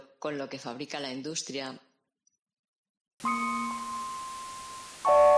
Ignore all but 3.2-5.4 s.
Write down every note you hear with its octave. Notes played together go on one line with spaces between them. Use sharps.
A#3 C6 D#6 C#7
C6
D5 E5 F#5 A5 C#6